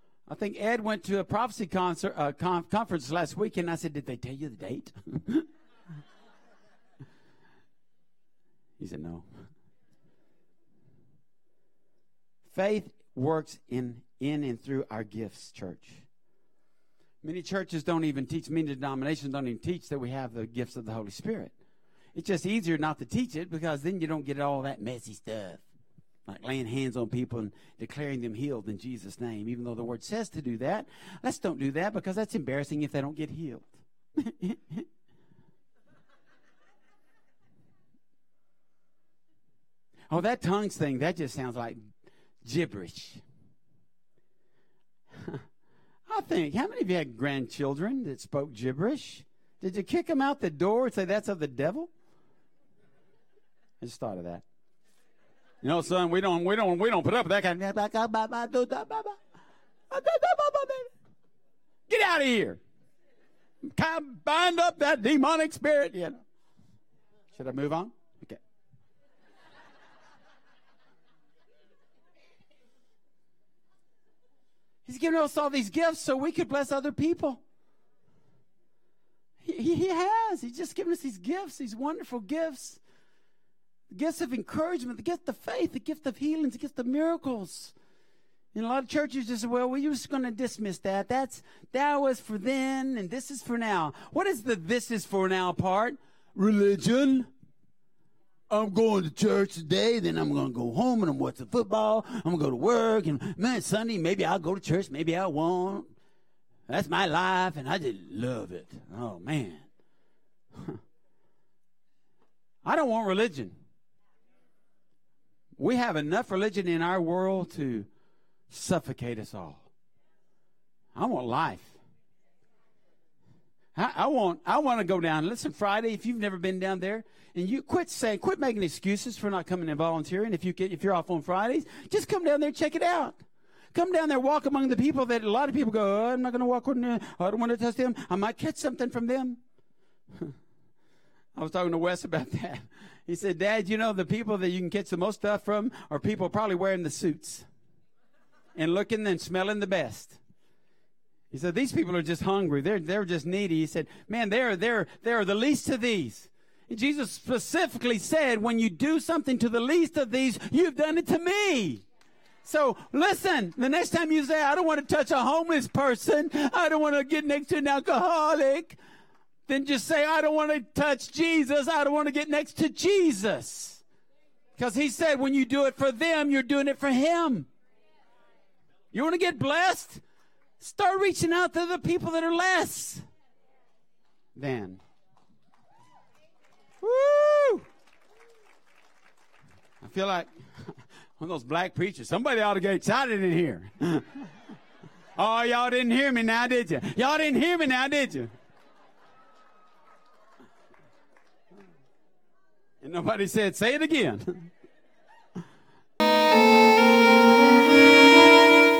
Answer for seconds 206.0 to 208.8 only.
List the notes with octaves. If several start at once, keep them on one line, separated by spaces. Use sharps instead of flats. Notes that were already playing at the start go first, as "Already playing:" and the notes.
Already playing: A3 B3 D#4
A#3 C4 A4
A#3 C4 A#4
A#3 C4
B3 C#4
C#4 D#4 A#4
D4 E4